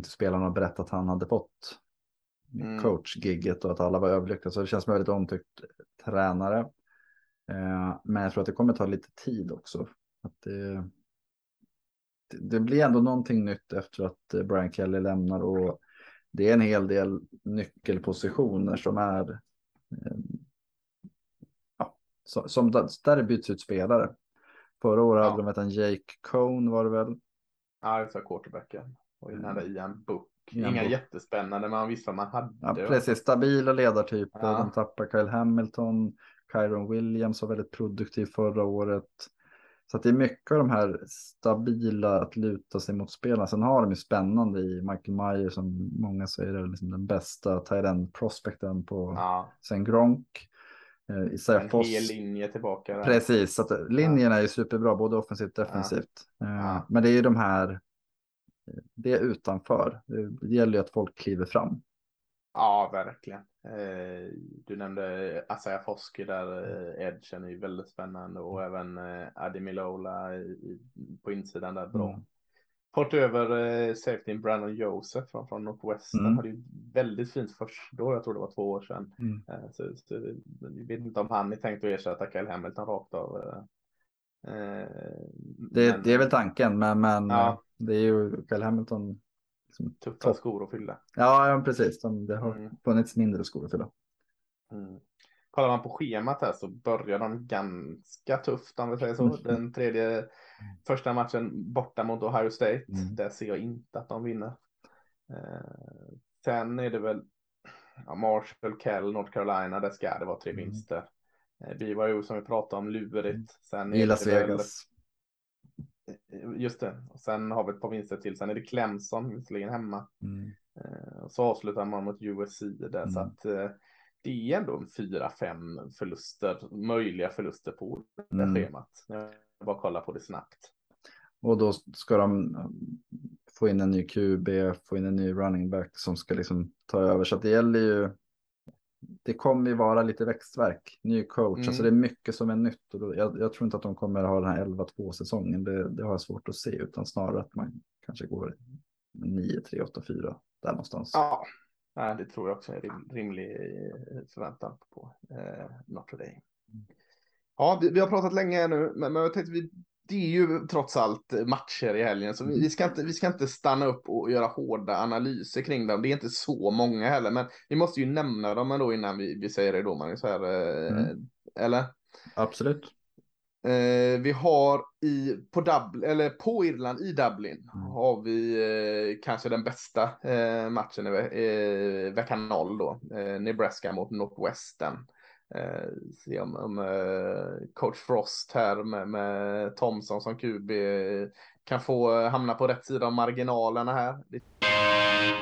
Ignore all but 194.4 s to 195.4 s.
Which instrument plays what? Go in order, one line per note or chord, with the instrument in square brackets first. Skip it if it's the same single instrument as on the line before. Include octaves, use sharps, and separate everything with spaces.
[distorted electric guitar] D#4 C5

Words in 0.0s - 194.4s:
till spelarna och berätta att han hade fått mm. coachgigget och att alla var överlyckliga. Så det känns som en väldigt omtyckt tränare. Eh, men jag tror att det kommer ta lite tid också. Att det, det blir ändå någonting nytt efter att eh, Brian Kelly lämnar och det är en hel del nyckelpositioner som är eh, ja, som där det byts ut spelare. Förra året ja. hade de en Jake Cohn var det väl? Ja, det var quarterbacken. Och innan det Ian Book. Inga jättespännande, men man visste vad man hade. Ja, precis, stabila ledartyper. Ja. De tappar Kyle Hamilton, Kyron Williams var väldigt produktiv förra året. Så det är mycket av de här stabila att luta sig mot spelarna. Sen har de ju spännande i Michael Meyer som många säger är liksom den bästa tight prospekten på ja. sen Gronk. Eh, Isaiah en Foss. hel linje tillbaka. Där. Precis, så att linjerna ja. är superbra både offensivt och defensivt. Ja. Ja. Men det är ju de här det är utanför. Det gäller ju att folk kliver fram. Ja, verkligen. Eh, du nämnde Asaya Foski där, eh, edgen är ju väldigt spännande och även eh, Adi Milola på insidan där bra. Mm. Fått över safety Brandon Joseph från, från Northwestern. Mm. Hade ju väldigt fint första år, jag tror det var två år sedan. Mm. Så, så, jag vet inte om han är tänkt att ersätta Kyle Hamilton rakt av. Det, men, det är väl tanken, men, men ja. Det är ju Kyle Hamilton. Liksom, Tuffa skor att fylla. Ja, ja precis. De, det har mm. funnits mindre skor att fylla. Mm. Kollar man på schemat här så börjar de ganska tufft om vi säger så. Mm. Den tredje första matchen borta mot Ohio State. Mm. Där ser jag inte att de vinner. Eh, sen är det väl ja, Marshall, Kell, North Carolina. Där ska det vara tre mm. vinster. Eh, BYU som vi pratade om, lurigt. Sen I Las Vegas. Just det. Och sen har vi ett par vinster till. Sen är det Clemson, visserligen hemma. Mm. Eh, och så avslutar man mot USC där. Mm. Så att eh, det är ändå en fyra, fem förluster, möjliga förluster på det mm. schemat. Jag bara kolla på det snabbt. Och då ska de få in en ny QB, få in en ny running back som ska liksom ta över. Så det gäller ju det kommer ju vara lite växtverk, ny coach, mm. alltså det är mycket som är nytt. Och då, jag, jag, tror inte att de kommer ha den här 11-2 säsongen, det, det, har jag svårt att se, utan snarare att man kanske går 9, 3, 8, 4. Där någonstans. Ja, det tror jag också är rim, rimlig eh, förväntan på eh, Notre Dame. Ja, vi, vi, har pratat länge nu, men, men jag tänkte vi det är ju trots allt matcher i helgen, så vi ska, inte, vi ska inte stanna upp och göra hårda analyser kring dem. Det är inte så många heller, men vi måste ju nämna dem ändå innan vi, vi säger det då, Magnus. Här, eh, mm. Eller? Absolut. Eh, vi har i, på, Dublin, eller på Irland, i Dublin, mm. har vi eh, kanske den bästa eh, matchen i vecka 0 då. Eh, Nebraska mot Northwestern. Eh, se om, om eh, coach Frost här med, med Thomson som QB kan få hamna på rätt sida av marginalerna här. Det